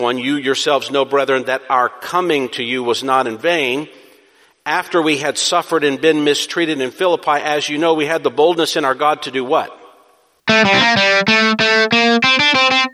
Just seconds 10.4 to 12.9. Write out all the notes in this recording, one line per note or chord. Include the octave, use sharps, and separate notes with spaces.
A3
G3
C4
A#3
G3
A3
A3
A#3
C4
D4
C4
C4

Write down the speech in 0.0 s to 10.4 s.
1. You yourselves know, brethren, that our coming to you was not in vain after we had suffered and been mistreated in Philippi, as you know, we had the boldness in our God to do what?